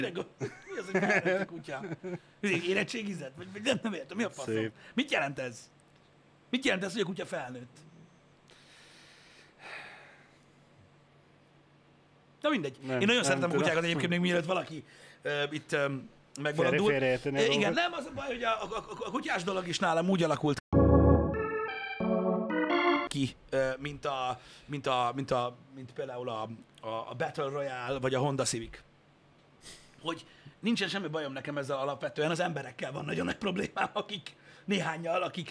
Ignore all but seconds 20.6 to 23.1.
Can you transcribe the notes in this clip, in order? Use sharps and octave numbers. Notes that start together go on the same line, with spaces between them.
D#2 A2 C#3 E3 F#3 C#4
A4
G5
F#3 A3
D#4 B4
D4 F4 F5 C#6